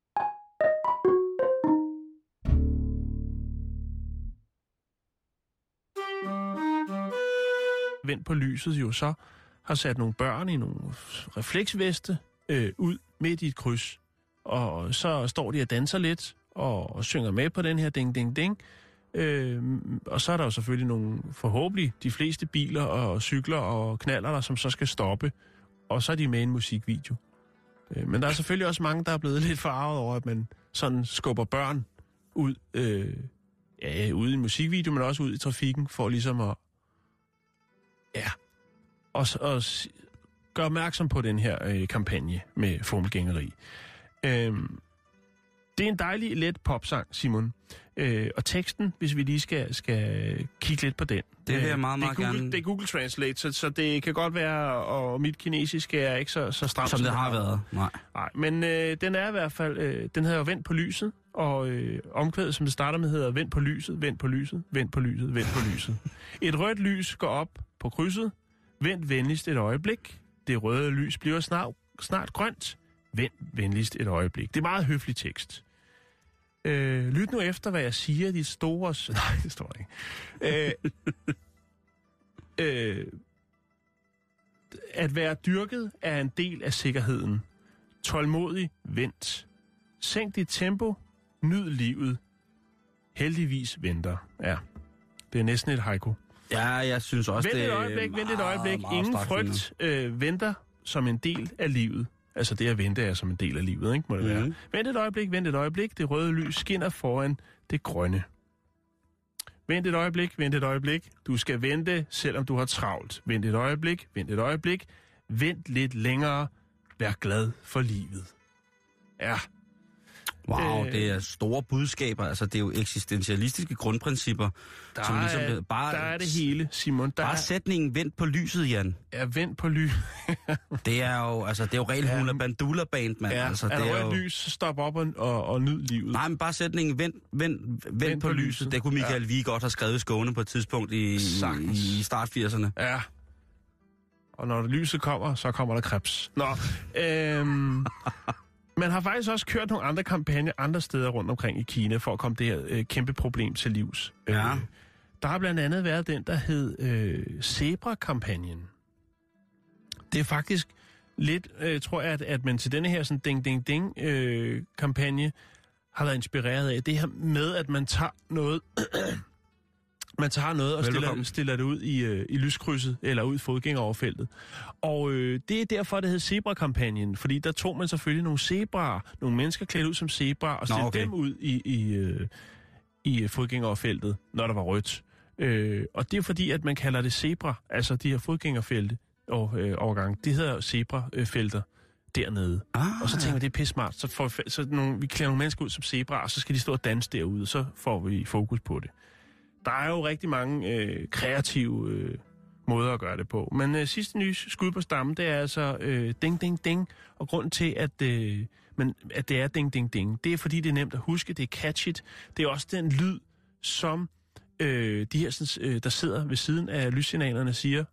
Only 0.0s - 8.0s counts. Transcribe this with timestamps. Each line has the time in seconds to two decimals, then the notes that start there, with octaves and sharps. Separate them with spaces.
0.17 G#5
0.61 D#5
0.84 B5
1.05 F#4
1.39 C5
1.64 D#4
2.45 D1 D3
5.96 G4
6.24 G3
6.55 D#4
6.87 G3
7.10 B4